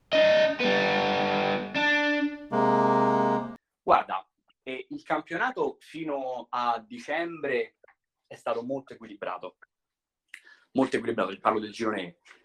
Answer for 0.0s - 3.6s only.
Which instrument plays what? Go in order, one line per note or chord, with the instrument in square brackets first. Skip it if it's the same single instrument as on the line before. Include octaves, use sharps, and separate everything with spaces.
[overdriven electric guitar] D4 D#5
G3 B3
D4
[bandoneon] C3 G#3 A#3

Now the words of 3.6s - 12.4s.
Guarda, eh, il campionato fino a dicembre è stato molto equilibrato, molto equilibrato, parlo del girone